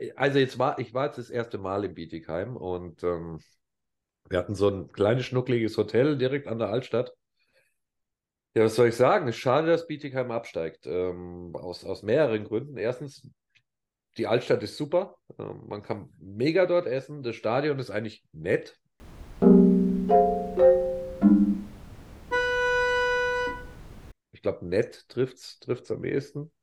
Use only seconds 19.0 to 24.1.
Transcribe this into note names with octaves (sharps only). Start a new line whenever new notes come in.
F#3 G#3 B3 G4 G#4 A#4
G#4 A4 C5 F5
F#4 C5 G5
G3 G#3 A#3 D4 D#4
B4 B5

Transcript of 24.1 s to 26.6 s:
Ich glaube, nett trifft's, trifft's am ehesten.